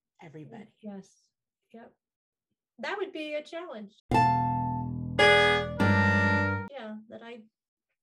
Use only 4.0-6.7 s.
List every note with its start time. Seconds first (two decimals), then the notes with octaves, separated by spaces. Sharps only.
4.11 E1 B2 F5 A5
5.19 B3 G#4 D5
5.80 G2 F3 G#3 C#4 D4 A#4